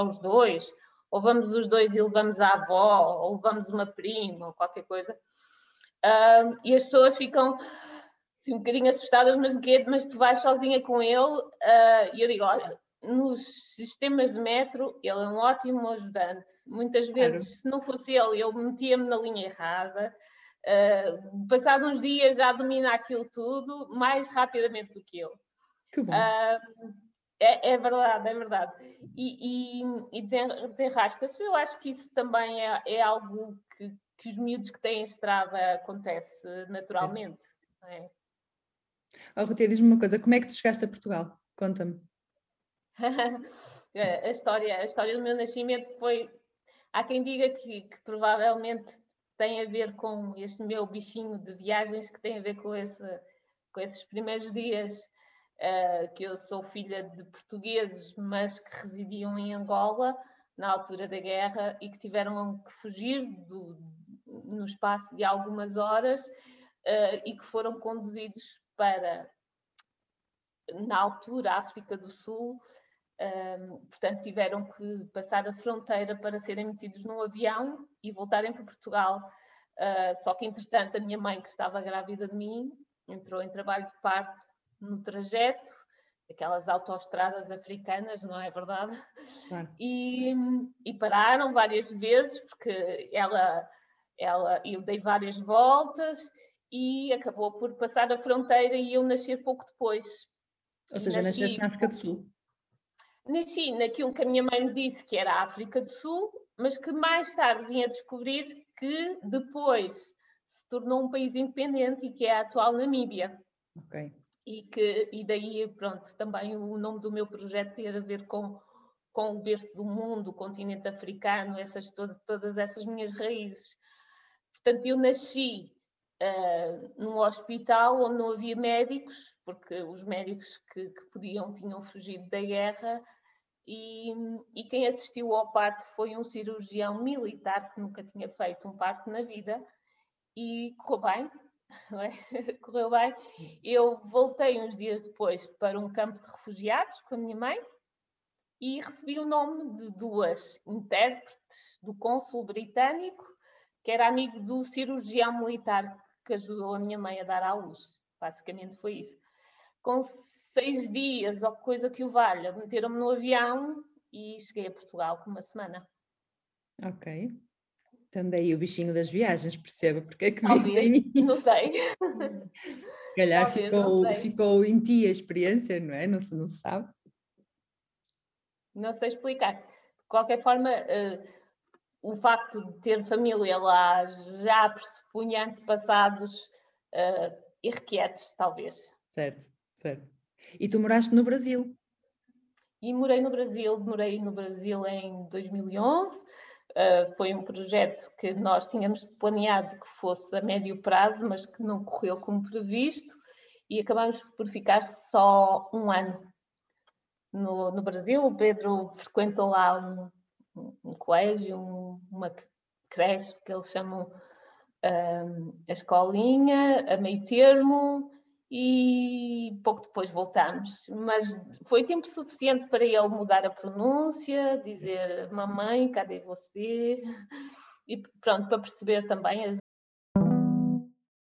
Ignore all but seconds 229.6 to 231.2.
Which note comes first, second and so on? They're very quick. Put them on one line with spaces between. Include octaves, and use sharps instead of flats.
G3 E3 A#3 B3